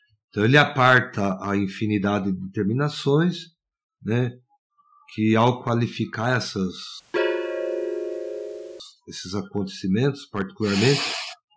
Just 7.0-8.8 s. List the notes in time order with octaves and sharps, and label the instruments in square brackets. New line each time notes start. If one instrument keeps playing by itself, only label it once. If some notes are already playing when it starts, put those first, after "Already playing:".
[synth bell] F4 F#4 G#4 C5 C#5 D#5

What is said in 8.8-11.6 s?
esses acontecimentos, particularmente,